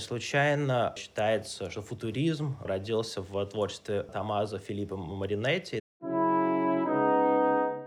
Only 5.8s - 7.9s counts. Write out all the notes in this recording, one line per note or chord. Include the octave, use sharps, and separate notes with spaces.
C#3 F#3 C#4 E4
C#3 G#3 B3 D#4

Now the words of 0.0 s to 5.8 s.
случайно считается, что футуризм родился в творчестве Томазо Филиппо Маринетти,